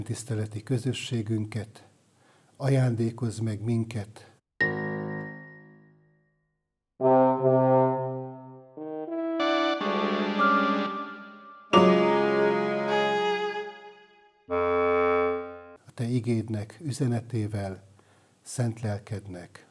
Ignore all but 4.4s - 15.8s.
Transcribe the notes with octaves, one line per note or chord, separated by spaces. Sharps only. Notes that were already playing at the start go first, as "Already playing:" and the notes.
G#1 A#6
C3
C3
D#3
E4
D4 D5 F#5
D2 G3 G#3 D4 C#6
C#4 D6 F6
C#3 F#3 G#3 F4 C#5 D6 F7
G#4
F2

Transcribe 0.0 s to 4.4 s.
tiszteleti közösségünket, ajándékozz meg minket